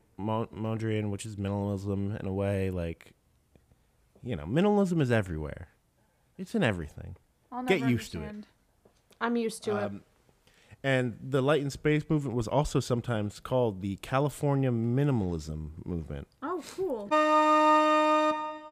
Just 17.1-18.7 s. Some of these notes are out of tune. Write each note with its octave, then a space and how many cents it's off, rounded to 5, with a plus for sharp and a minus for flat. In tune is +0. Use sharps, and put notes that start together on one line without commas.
D#4 -25 A#5 -20 D#6 -35